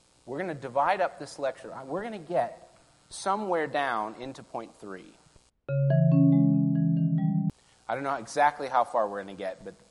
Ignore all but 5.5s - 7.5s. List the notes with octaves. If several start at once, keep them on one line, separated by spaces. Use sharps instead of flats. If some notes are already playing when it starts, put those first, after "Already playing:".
C#3
E3
C#4
G#3
C#3
E3
D#3
G3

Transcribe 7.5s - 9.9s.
I don't know exactly how far we're going to get, but